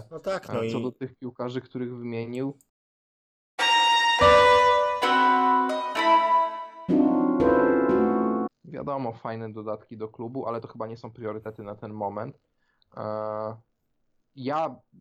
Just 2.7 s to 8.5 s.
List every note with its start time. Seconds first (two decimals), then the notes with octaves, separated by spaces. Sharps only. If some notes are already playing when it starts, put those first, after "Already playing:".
3.59 A#5
4.21 B4 D5
5.02 C4 F#4 B4 B5
5.69 D#5
5.95 A3 E4 B5
6.89 F#3 C4 D4 D#4 F4 F#4
7.40 C#4 E4 F4 A4 B4 C5
7.89 A3 F#4